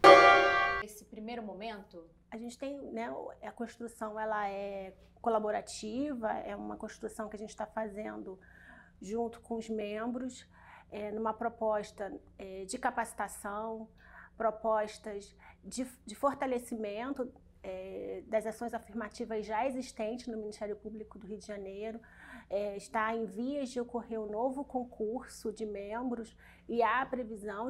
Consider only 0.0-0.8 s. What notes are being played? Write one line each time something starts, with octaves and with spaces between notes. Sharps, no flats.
G4 C#5 D5 F5 C#6 D6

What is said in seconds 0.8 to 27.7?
esse primeiro momento? A gente tem, né, a construção ela é colaborativa, é uma construção que a gente está fazendo junto com os membros, é, numa proposta é, de capacitação, propostas de, de fortalecimento é, das ações afirmativas já existentes no Ministério Público do Rio de Janeiro. É, está em vias de ocorrer um novo concurso de membros e há previsão